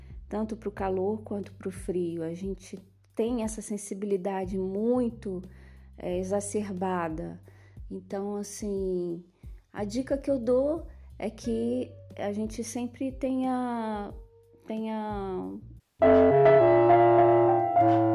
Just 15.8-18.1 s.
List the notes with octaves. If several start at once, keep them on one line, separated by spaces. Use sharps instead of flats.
F2 E5
C#3
E5
A#2
F5
F5
G5
A2 F5